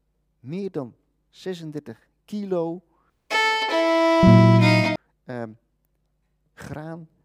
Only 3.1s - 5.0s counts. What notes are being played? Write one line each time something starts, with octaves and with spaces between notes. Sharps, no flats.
A4
E4
A#2 F#3
D#4 F5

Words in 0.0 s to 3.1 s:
meer dan 36 kilo